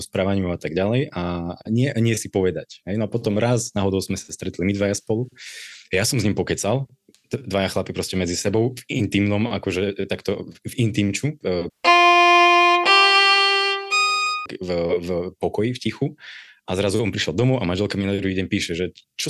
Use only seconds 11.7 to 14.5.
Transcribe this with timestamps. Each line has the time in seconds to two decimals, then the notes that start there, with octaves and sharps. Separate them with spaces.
11.84 F4
12.85 G4
13.91 D#6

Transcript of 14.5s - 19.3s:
v, v pokoji, v tichu. A zrazu on prišiel domov a manželka mi na druhý deň píše, že čo